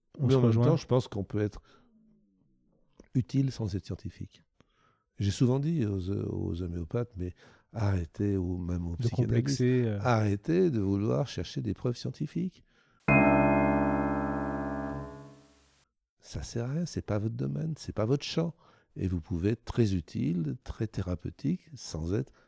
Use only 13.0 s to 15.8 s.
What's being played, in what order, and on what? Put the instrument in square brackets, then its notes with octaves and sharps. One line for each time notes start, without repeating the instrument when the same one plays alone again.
[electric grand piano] C#2 D4 E5 C7 D#7